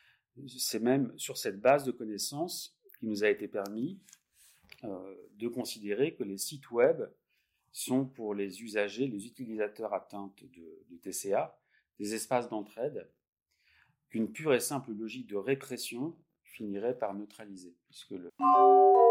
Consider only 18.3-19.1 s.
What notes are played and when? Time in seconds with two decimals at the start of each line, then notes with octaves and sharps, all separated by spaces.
18.39 C#4 F#5 C6 D6
18.52 G4 D5 F#5
18.95 A#4 F5 B5